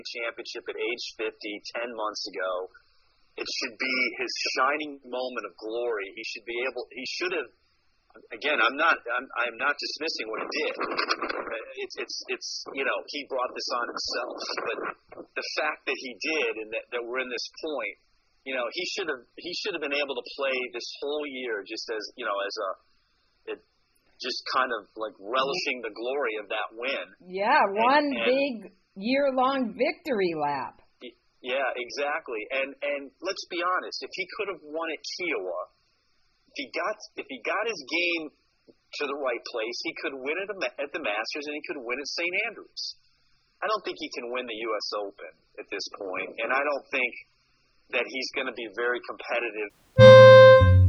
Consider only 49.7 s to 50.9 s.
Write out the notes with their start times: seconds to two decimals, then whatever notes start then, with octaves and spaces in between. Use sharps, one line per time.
49.98 A#2 G#3 C5
50.61 F#2